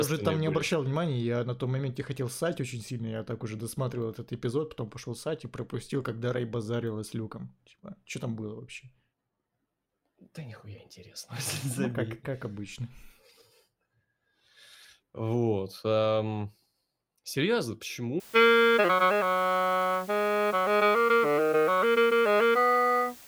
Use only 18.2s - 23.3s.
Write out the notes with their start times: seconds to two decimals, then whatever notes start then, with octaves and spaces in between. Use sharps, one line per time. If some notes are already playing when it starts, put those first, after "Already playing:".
18.35 A#3
18.78 G#3
18.84 F3
18.89 F#3
19.00 F#3
19.11 G#3
19.22 F#3
20.09 G#3
20.52 F#3
20.67 G#3
20.81 G#3
20.95 A#3
21.10 A#3
21.24 D3
21.39 D#3
21.54 D#3
21.68 F#3
21.83 A#3
21.97 A#3
22.11 A#3
22.26 G#3
22.41 A#3
22.55 B3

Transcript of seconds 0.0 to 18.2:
уже там были. не обращал внимания, я на том моменте хотел ссать очень сильно, я так уже досматривал этот эпизод, потом пошел ссать и пропустил, когда Рэй базарила с Люком. Типа, что там было вообще? Да нихуя интересно. Ну, как, как обычно. Вот. Эм, серьезно, почему